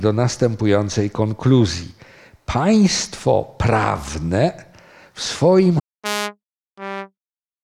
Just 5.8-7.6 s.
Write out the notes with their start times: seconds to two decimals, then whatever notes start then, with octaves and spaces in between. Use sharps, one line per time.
6.04 G#3
6.79 G3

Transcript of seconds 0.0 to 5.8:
do następującej konkluzji. Państwo prawne w swoim